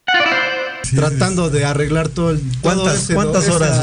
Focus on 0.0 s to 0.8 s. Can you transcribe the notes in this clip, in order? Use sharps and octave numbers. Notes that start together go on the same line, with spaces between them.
F#5
F4
D5
E4
C5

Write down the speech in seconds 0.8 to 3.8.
Tratando de arreglar todo el. todo ¿Cuántas, ese- cuántas esa- horas?